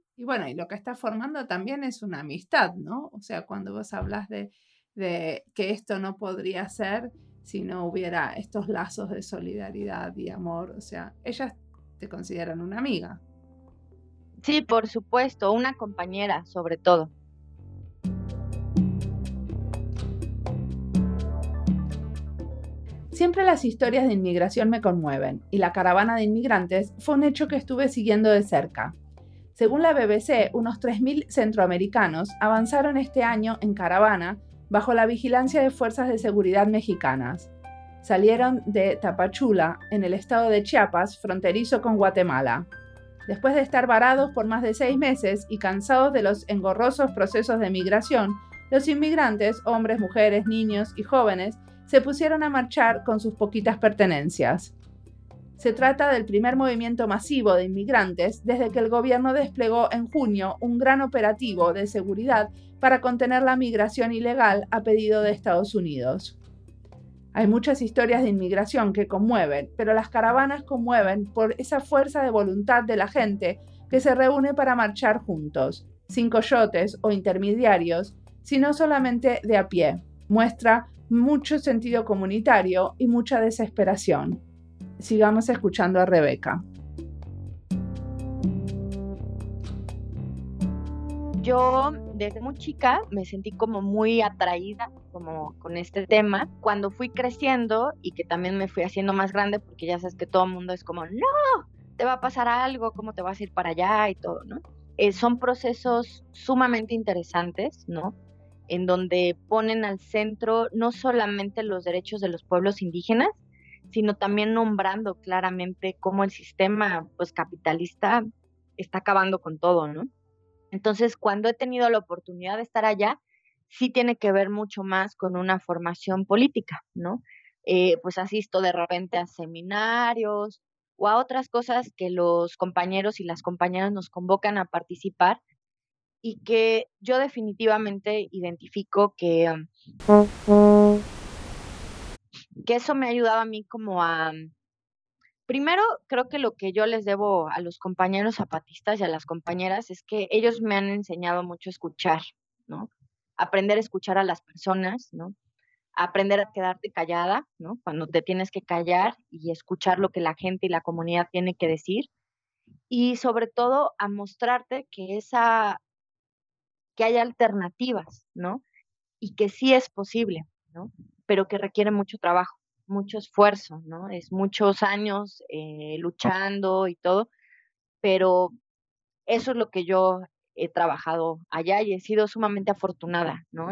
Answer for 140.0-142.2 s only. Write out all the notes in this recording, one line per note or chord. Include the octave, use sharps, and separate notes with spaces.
G#3
G#3